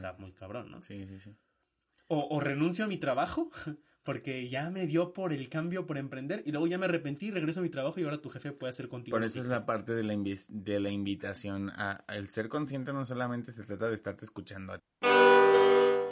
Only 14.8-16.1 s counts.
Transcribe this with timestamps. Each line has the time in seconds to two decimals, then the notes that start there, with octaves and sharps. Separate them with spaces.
15.03 G2 D#3 G3 B3
15.53 B3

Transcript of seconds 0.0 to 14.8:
está muy cabrón, ¿no? Sí, sí, sí. O, o renuncio a mi trabajo porque ya me dio por el cambio, por emprender y luego ya me arrepentí, regreso a mi trabajo y ahora tu jefe puede hacer contigo. Por eso es la parte de la, de la invitación a, el ser consciente no solamente se trata de estarte escuchando a